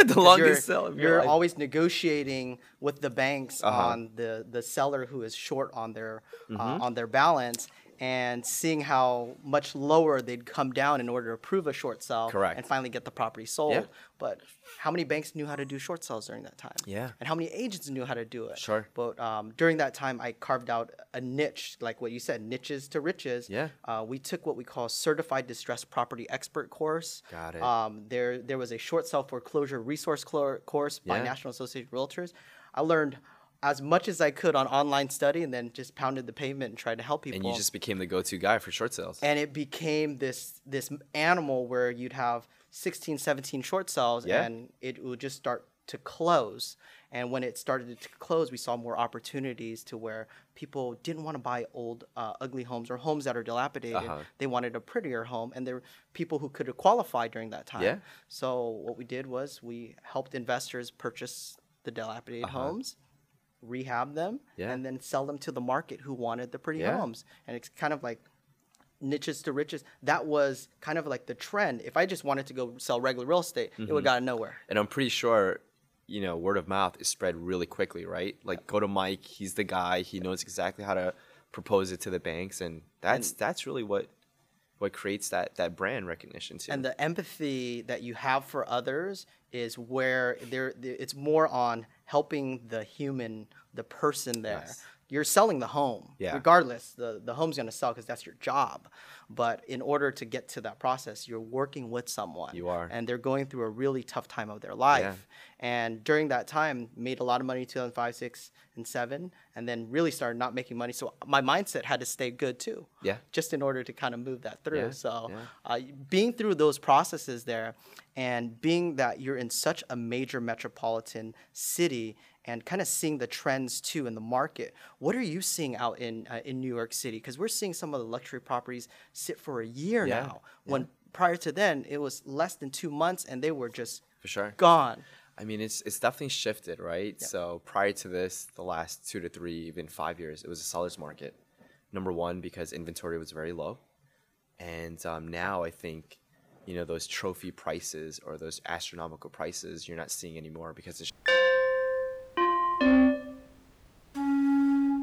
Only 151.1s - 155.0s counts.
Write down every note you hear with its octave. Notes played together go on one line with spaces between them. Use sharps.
C5 A6
F4
C4 D5
C#4